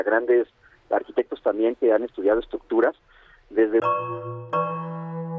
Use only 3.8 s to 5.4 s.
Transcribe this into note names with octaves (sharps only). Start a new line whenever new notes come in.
A#2 B4 D5 A#5 C#6
A#2
E3 B4 D5 A#5 C#6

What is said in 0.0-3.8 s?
a grandes arquitectos también que han estudiado estructuras desde